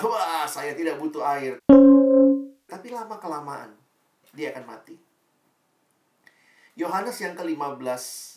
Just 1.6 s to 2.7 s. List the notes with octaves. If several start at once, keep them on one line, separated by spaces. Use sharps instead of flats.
C#4 C5